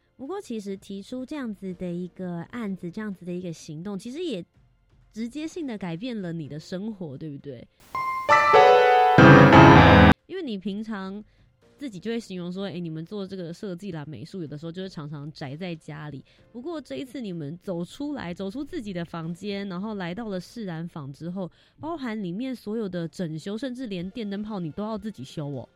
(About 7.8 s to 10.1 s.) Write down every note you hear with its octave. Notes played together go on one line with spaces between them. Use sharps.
C6
D5 A5 D6 E6 B6
G#4 A4 B4 C#5 F#5
G1 C#3 E3 C4 F6 G6
G#1 F2 C#3 E4 G#5
E2 G#2 E3 C4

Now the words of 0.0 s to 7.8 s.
不过，其实提出这样子的一个案子，这样子的一个行动，其实也直接性的改变了你的生活，对不对？